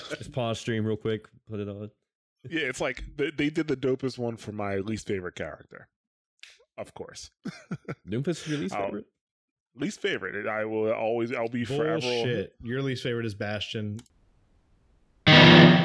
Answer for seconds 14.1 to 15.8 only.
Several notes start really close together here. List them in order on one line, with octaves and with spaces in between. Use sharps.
D#3 B3 F3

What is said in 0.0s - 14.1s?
Just pause stream real quick. Put it on. Yeah, it's like they, they did the dopest one for my least favorite character. Of course. Doomfist release Oh. favorite. least favorite. I will always. I'll be forever. Bullshit. Your least favorite is Bastion.